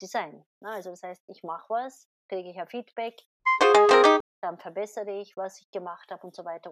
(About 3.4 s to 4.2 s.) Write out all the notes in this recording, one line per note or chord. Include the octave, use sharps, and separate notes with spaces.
C6
F4 F#4 G#4 C5
G#3
F3 C4 A#4
D#4 G4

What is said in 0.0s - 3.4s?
Design. Also das heißt, ich mache was, kriege ich ein Feedback,